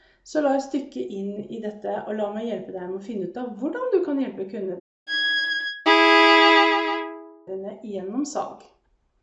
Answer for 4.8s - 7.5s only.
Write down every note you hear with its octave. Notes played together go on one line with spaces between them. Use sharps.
G#6
E4 G#4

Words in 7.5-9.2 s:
dine gjennom salg.